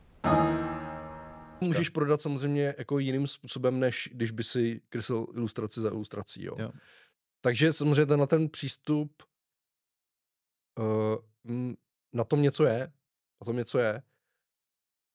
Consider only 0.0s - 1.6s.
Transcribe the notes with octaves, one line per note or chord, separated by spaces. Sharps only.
D#2 D#3 E3 D#4 G#5 D#6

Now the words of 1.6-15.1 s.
můžeš prodat samozřejmě jako jiným způsobem, než když by si kreslil ilustraci za ilustrací. Jo. Jo. Takže samozřejmě na ten přístup uh, na tom něco je. Na tom něco je.